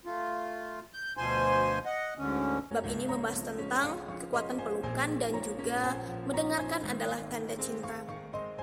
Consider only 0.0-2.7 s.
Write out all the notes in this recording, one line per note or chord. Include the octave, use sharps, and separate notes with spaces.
A3 F4
G6
D2 B2 F3 C5 G#5 C6
D#5 F#5
D2 G#2 D3 C#4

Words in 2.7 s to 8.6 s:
Bab ini membahas tentang kekuatan pelukan dan juga mendengarkan adalah tanda cinta.